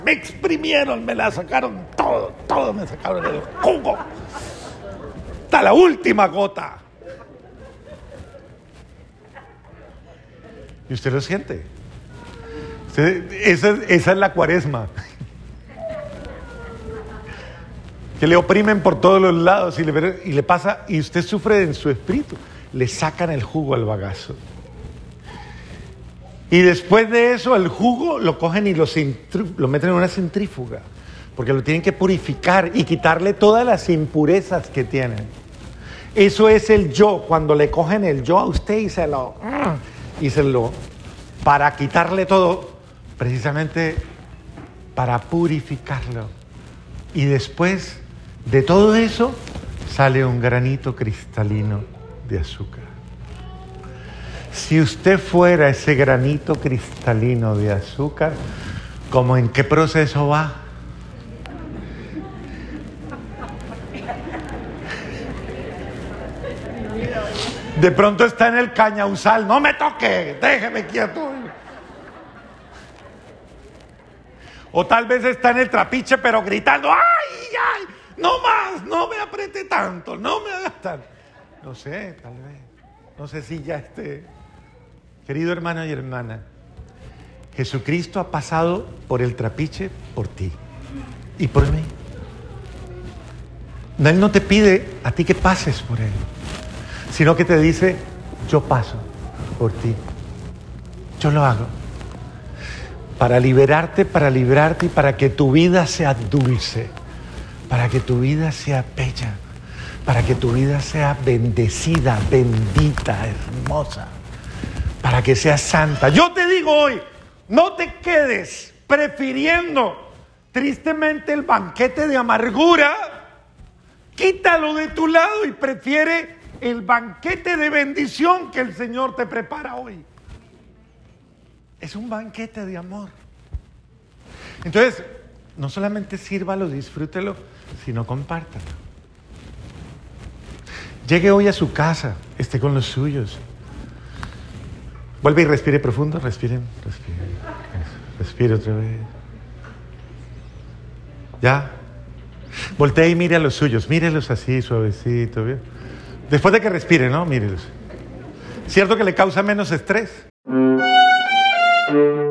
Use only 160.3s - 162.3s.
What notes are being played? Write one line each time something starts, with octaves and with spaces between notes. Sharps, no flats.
C3
F#5
G5
F5
D3